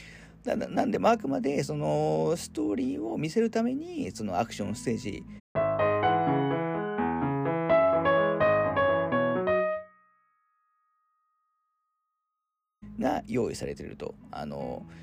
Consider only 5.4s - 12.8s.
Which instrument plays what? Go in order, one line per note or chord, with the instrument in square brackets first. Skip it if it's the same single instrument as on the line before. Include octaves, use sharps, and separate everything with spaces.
[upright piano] G#1 E5
G#2 D#5
E3 F#5
C#3
E3
G#3
E2
C#3
E3
F#2 E5
E3
C#5
G#3
G#1 D#5
F#2
C#5
E3
B2 C#5
F#3
D#5